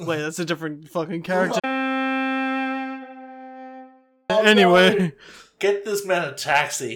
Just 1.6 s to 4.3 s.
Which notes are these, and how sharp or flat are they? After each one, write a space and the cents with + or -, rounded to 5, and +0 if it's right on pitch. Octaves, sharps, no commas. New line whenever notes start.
C4 +20
C4 -10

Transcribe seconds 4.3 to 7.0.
Oh, no. anyway, Get this man a taxi.